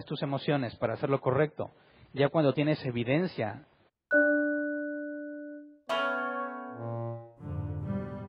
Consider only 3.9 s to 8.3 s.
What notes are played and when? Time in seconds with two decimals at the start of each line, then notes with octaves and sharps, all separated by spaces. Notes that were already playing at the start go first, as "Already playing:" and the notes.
4.11 D4 D5 F#6
5.89 A3 B3 C#4 C#5 E5 B5 D6
6.71 A#2
7.40 F2 G#2 D3
7.78 G#2 B2 G3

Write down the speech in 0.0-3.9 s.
tus emociones para hacer lo correcto. Ya cuando tienes evidencia